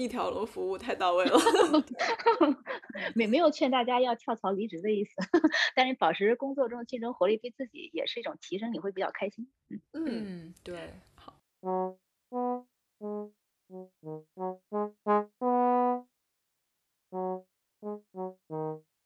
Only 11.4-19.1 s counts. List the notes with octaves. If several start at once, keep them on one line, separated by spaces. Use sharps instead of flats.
F#3
B3
G#3
F#3
D#3
F#3
G#3
G#3
B3
F#3
G#3
F#3
D#3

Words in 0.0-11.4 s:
一条龙服务太到位了，没没有劝大家要跳槽离职的意思，但是保持工作中的竞争活力，对自己也是一种提升，你会比较开心。嗯，对，好，